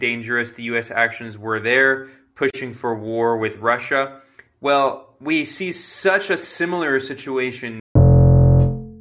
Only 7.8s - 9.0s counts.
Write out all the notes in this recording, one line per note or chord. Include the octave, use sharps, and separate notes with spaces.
F1